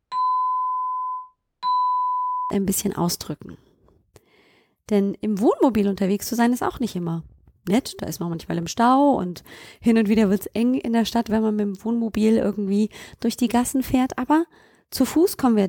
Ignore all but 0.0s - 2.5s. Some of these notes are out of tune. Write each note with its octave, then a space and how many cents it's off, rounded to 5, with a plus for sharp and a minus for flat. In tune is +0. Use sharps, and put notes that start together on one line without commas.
B5 +40
B5 +20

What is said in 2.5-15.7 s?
ein bisschen ausdrücken. Denn im Wohnmobil unterwegs zu sein ist auch nicht immer nett. Da ist man manchmal im Stau und hin und wieder wird's eng in der Stadt, wenn man mit dem Wohnmobil irgendwie durch die Gassen fährt. Aber zu Fuß kommen wir